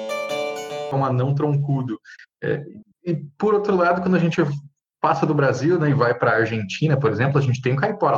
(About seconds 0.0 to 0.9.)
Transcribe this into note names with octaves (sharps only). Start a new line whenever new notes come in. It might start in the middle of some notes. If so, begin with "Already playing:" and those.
Already playing: A2
D5
D3 D5
F#5
D3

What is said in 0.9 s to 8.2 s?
é um anão troncudo. É, e por outro lado, quando a gente passa do Brasil né, e vai para a Argentina, por exemplo, a gente tem um caipora